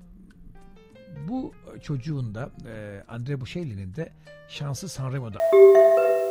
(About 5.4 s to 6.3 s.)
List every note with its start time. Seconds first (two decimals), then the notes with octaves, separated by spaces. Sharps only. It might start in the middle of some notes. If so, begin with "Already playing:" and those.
Already playing: E5
5.53 G4
5.75 E5
5.97 B4